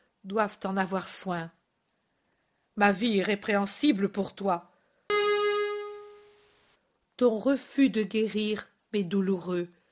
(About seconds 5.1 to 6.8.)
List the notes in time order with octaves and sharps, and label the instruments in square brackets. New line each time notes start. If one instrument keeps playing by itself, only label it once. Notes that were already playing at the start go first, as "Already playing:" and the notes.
Already playing: [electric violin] G#4